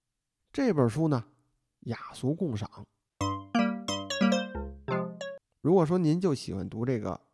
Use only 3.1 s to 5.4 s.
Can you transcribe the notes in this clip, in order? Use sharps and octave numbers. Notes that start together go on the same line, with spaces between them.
G2 C6
G3 A#3
G2 C6
C#5
G3 A#3
C5
C#2
C3 F3 G#3
C#5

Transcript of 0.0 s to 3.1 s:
这本书呢，雅俗共赏。